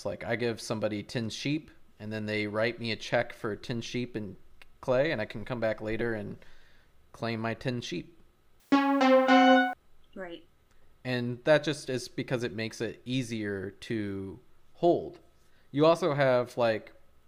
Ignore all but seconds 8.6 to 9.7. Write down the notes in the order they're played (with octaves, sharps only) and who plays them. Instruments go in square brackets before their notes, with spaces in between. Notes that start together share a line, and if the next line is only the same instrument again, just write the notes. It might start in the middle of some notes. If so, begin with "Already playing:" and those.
[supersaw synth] C#4
C4
[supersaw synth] C4 [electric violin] F#5